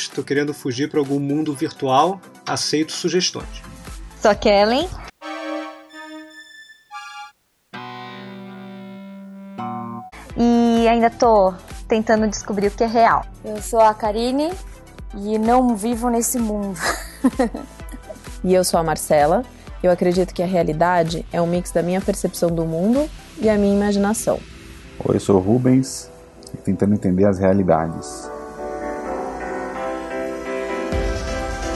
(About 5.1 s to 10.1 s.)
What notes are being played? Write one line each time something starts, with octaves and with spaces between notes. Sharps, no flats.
D#4 C#5 D5 E5 G5 C#6
D#4 A6
A6
G#5 D6 F6
B2 G3 C6
F#2 A#2 F#5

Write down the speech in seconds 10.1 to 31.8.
e ainda estou tentando descobrir o que é real. Eu sou a Karine e não vivo nesse mundo. e eu sou a Marcela. Eu acredito que a realidade é um mix da minha percepção do mundo e a minha imaginação. Oi, eu sou Rubens e tentando entender as realidades.